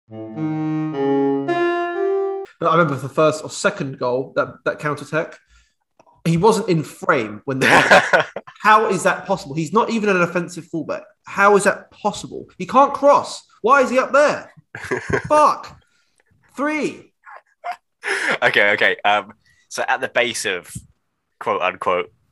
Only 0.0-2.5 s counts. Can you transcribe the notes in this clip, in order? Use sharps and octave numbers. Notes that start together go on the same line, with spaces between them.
A2
D#3
C#3
F4
G4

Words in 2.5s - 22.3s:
But I remember the first or second goal, that, that counter attack, he wasn't in frame when the How is that possible? He's not even an offensive fullback. How is that possible? He can't cross. Why is he up there? Fuck. Three. okay, okay. Um, so at the base of quote unquote